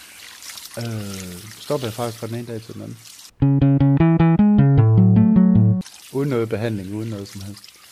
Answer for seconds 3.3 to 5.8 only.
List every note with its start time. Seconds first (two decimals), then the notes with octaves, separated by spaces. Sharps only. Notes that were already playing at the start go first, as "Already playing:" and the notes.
3.42 C#3
3.62 C#3
3.80 C#3
4.00 E3
4.20 E3
4.39 G#3
4.58 C#3
4.77 A2
4.97 F#3
5.16 A3
5.36 F#3
5.55 A2